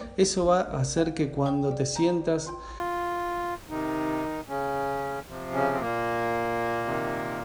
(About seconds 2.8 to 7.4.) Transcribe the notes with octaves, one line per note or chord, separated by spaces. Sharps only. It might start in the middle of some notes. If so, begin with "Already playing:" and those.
Already playing: F4
C3 D#3 D#4
C#3 C#4
C3 F3
C#3 C#4
C4
A#2 A#3
C3 D#3